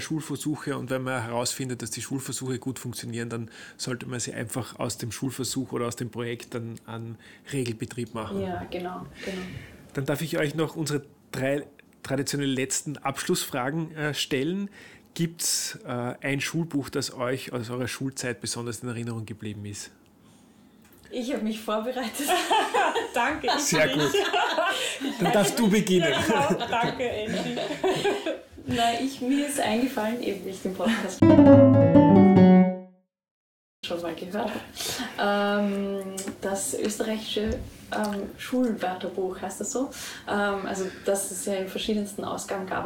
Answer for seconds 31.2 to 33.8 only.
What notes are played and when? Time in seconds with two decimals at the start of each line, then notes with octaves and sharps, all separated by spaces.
31.22 E4
31.29 D#4
31.38 D4
31.46 C#4
31.52 A2 C4
31.74 C#4
31.81 E3
31.95 D4
32.09 G3
32.15 F#4
32.36 F#3 F#4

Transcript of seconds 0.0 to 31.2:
Schulversuche und wenn man herausfindet, dass die Schulversuche gut funktionieren, dann sollte man sie einfach aus dem Schulversuch oder aus dem Projekt dann an Regelbetrieb machen. Ja, genau, genau. Dann darf ich euch noch unsere drei traditionell letzten Abschlussfragen äh, stellen. Gibt es äh, ein Schulbuch, das euch aus eurer Schulzeit besonders in Erinnerung geblieben ist? Ich habe mich vorbereitet. danke. Sehr gut. Dann darfst du beginnen. Ja, genau. Danke, Angie. Nein, ich, mir ist eingefallen, eben wie ich den Podcast